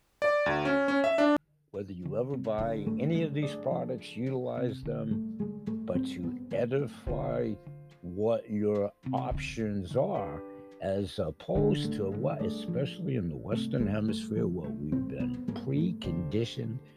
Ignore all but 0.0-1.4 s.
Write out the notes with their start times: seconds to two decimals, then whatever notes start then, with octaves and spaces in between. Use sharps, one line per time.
0.22 D5
0.46 D2
0.65 C#4
0.88 C#4
1.04 E5
1.18 D4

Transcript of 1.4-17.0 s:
whether you ever buy any of these products, utilize them, but to edify what your options are as opposed to what, especially in the Western Hemisphere, what we've been preconditioned